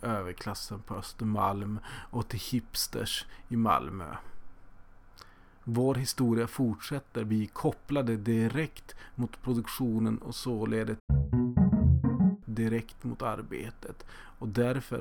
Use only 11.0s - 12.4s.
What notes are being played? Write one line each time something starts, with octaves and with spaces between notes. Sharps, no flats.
C#2
B2
F1 F#3 G#3
G#3 A#3
E2 C3
F1 A#3 C4
F#3 G#3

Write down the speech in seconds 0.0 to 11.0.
överklassen på Östermalm och till hipsters i Malmö. Vår historia fortsätter bli kopplade direkt mot produktionen och således